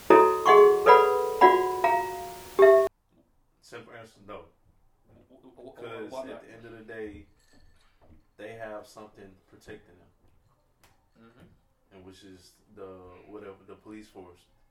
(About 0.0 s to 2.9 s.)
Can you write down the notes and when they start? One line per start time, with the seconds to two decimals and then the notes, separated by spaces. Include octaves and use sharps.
0.10 E4 F#4 A4 C#5 D#5 A#5
0.46 G#4 D#5 F#5 C6 C#6
0.86 A4 B4 C#5 D5 F#5 B5
1.41 F4 F#4 D5 F#5 B5
1.84 F5 A#5
2.59 G4 E5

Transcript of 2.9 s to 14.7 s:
Simple answer, no. Because at the end of the day, they have something protecting them, Mhm. and which is the whatever the police force,